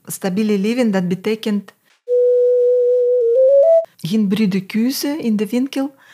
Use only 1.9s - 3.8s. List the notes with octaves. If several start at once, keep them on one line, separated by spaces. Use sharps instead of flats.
B4
A#4
C5
C#5
E5